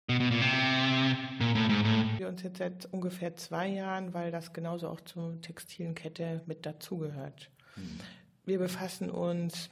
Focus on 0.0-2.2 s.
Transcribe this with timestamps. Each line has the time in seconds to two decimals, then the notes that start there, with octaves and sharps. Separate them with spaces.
0.09 B2
0.20 B2
0.31 A#2
0.41 C3
1.41 A#2
1.55 A2
1.69 G#2
1.85 A2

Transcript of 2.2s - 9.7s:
wir uns jetzt seit ungefähr zwei Jahren, weil das genauso auch zur textilen Kette mit dazugehört. Hm. Wir befassen uns